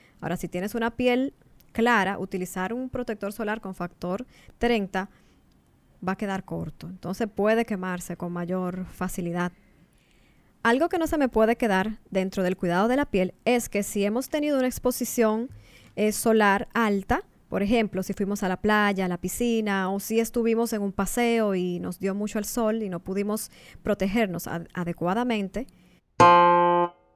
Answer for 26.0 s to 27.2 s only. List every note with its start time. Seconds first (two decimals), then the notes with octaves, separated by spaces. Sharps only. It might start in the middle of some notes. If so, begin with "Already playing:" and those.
26.20 F3